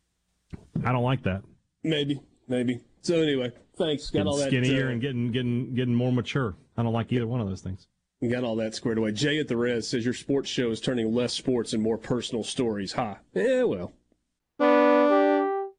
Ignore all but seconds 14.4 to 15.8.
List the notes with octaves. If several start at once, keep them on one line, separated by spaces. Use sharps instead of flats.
B3 D4
G4